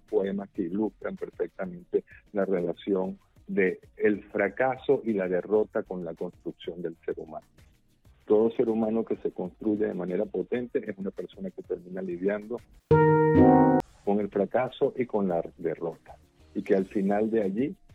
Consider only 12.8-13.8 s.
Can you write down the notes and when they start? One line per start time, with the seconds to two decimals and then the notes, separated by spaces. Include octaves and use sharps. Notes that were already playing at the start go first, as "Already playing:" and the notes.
12.91 D#3 A#4
13.35 B3 C4 D#4 F#4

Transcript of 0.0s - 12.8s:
poemas que ilustran perfectamente la relación de el fracaso y la derrota con la construcción del ser humano. Todo ser humano que se construye de manera potente es una persona que termina lidiando